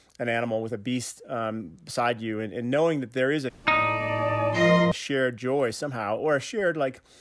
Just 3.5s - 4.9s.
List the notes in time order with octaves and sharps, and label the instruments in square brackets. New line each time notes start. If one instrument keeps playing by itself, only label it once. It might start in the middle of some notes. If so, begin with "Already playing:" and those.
[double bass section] A2 [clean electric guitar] D#4 [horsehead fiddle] D5 A5
[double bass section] G#2 F3 [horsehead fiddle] F4 A#4 [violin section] D#5 C6